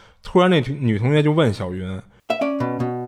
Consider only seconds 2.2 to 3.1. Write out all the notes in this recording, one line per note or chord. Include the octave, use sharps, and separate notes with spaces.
E5
C#4 D5
B2
B2